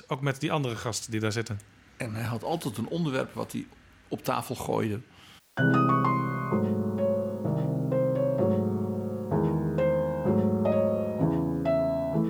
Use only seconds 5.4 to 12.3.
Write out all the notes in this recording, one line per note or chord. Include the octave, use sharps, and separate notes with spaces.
C2 C3 E3 G#3 F#6
D#6
C#6
C6
G#2 F#3 A3
C#5
C2 C3 D#3
C5
C#5
G#2 F#3 A3 C#5
E2 D#3 G#3
C5
G#2 F#3 A3
D#5
C#5
E2 C#3 E3
E5
E3 A3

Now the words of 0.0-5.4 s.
ook met die andere gasten die daar zitten. En hij had altijd een onderwerp wat hij op tafel gooide.